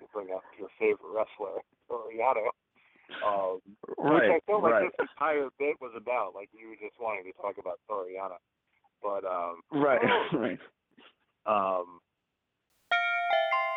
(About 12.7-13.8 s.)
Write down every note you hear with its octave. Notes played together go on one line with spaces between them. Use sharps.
F5 F6 C#7 D7
E5 G5
C6 C7